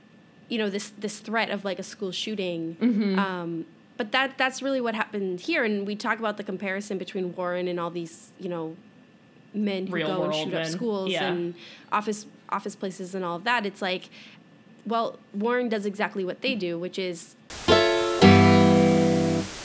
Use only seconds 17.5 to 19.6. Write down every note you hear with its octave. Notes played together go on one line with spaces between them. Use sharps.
F4 A4 C#5 E5
G2 E3 G3 B3 E4